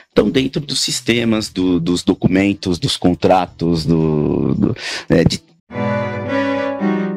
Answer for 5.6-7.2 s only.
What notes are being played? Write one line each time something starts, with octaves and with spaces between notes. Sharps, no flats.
G#2 B2 B4 D5
C#4 B4 D5
F3 G3 D#4 F#4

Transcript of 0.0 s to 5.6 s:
Estão dentro dos sistemas, do, dos documentos, dos contratos, do, do é, de